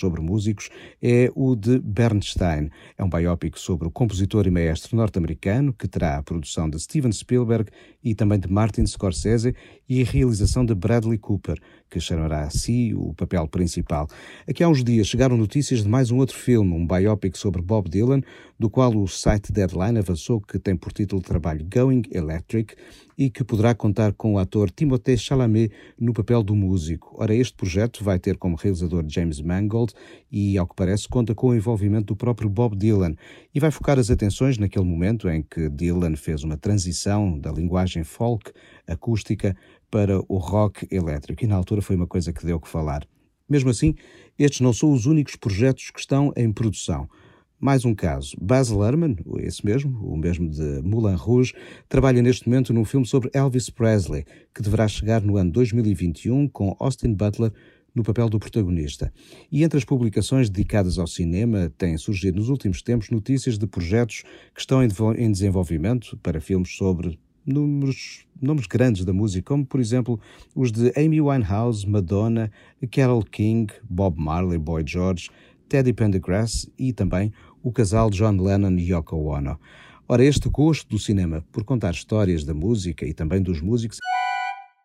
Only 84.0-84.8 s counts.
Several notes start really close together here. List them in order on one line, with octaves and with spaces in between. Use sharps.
F#6 F#5 G5 B5